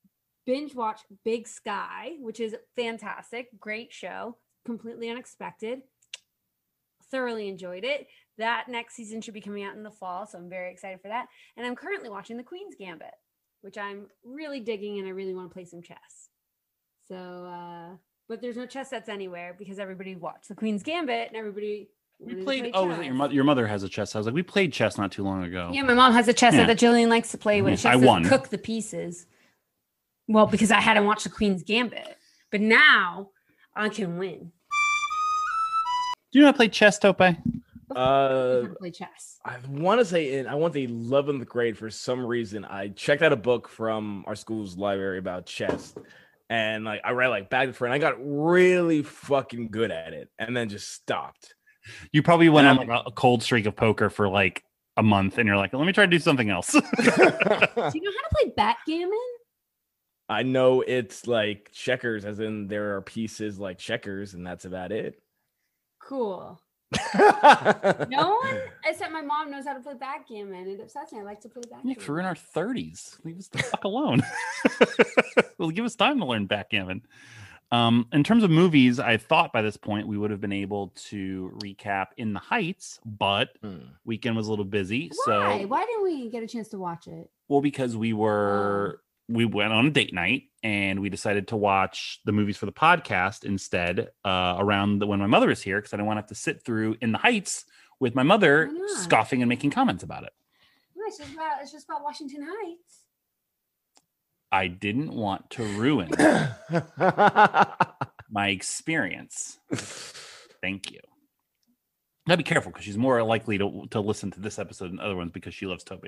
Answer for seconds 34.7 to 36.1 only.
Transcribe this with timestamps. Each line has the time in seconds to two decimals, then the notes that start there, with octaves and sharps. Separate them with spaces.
34.71 D6
35.10 D#6
35.47 F#6
35.51 E6
35.85 B5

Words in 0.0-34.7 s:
binge watch Big Sky, which is fantastic, great show, completely unexpected. Thoroughly enjoyed it. That next season should be coming out in the fall, so I'm very excited for that. And I'm currently watching The Queen's Gambit, which I'm really digging and I really want to play some chess. So, uh, but there's no chess sets anywhere because everybody watched The Queen's Gambit and everybody. We wanted played. play Oh, is it your mother? Your mother has a chess. I was like, we played chess not too long ago. Yeah, my mom has a chess Yeah. that Jillian likes to play with. Mhm. She I won. cook the pieces. Well, because I hadn't watched The Queen's Gambit, but now I can win.